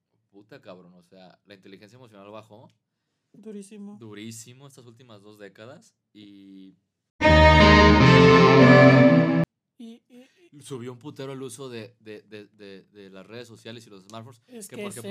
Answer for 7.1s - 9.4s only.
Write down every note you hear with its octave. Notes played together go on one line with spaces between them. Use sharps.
D#2 D#4
G#3
C3 F3 A4
B3 D5
E3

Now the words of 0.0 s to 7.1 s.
puta cabrón, o sea, la inteligencia emocional bajó Durísimo. durísimo estas últimas dos décadas y